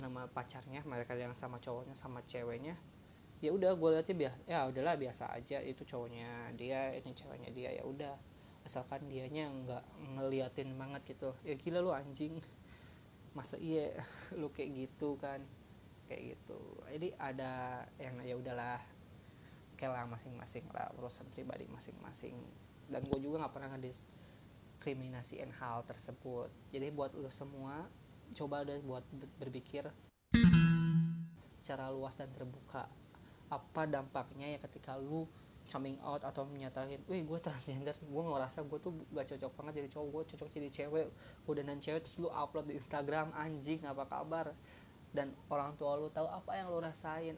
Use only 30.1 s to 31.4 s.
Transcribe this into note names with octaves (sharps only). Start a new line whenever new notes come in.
A#3
F3
E3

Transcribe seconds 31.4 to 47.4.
secara luas dan terbuka. Apa dampaknya ya ketika lu coming out atau menyatakan, wih gue transgender, gue ngerasa gue tuh gak cocok banget jadi cowok, gue cocok jadi cewek, udah dan cewek terus lu upload di Instagram, anjing apa kabar, dan orang tua lu tahu apa yang lu rasain,